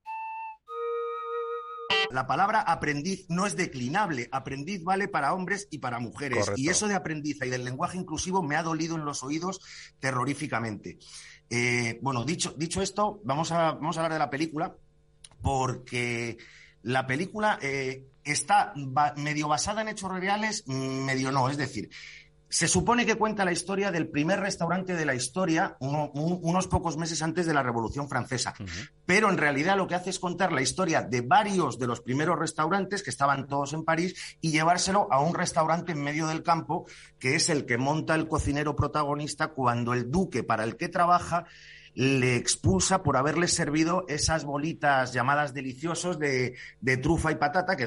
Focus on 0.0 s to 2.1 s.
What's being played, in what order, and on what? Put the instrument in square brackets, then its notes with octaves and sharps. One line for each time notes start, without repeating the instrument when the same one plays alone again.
[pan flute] A5
[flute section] A#4 [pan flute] D#6
[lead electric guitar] G3 G4 [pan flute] A4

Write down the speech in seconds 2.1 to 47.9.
La palabra aprendiz no es declinable, aprendiz vale para hombres y para mujeres. Y eso de aprendiza y del lenguaje inclusivo me ha dolido en los oídos terroríficamente. Eh, bueno, dicho, dicho esto, vamos a, vamos a hablar de la película, porque la película eh, está medio basada en hechos reales, medio no. Es decir, se supone que cuenta la historia del primer restaurante de la historia unos pocos meses antes de la Revolución Francesa. Pero en realidad lo que hace es contar la historia de varios de los primeros restaurantes que estaban todos en París y llevárselo a un restaurante en medio del campo, que es el que monta el cocinero protagonista cuando el duque para el que trabaja le expulsa por haberle servido esas bolitas llamadas deliciosos de, de, trufa y patata que